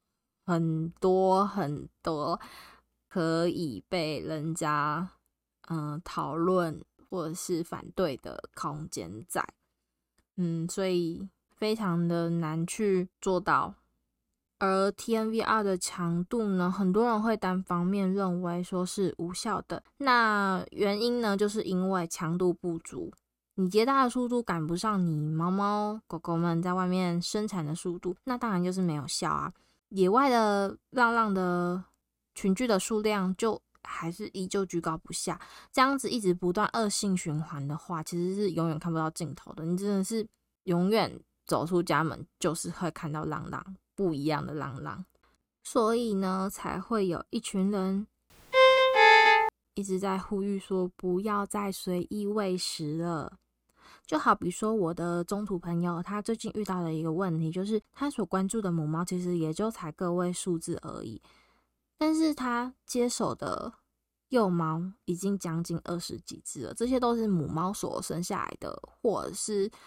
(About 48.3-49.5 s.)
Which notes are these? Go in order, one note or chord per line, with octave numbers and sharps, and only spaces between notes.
C5
G#4 A4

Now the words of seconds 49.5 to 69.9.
一直在呼吁说，不要再随意喂食了。就好比说，我的中途朋友，他最近遇到的一个问题，就是他所关注的母猫其实也就才个位数字而已，但是他接手的幼猫已经将近二十几只了，这些都是母猫所生下来的，或者是